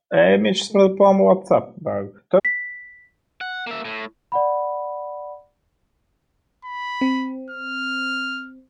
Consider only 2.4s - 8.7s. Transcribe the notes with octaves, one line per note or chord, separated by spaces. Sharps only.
B6
F#5
A#3 E5
A2
D5 F#5 B5
B5
C4
F6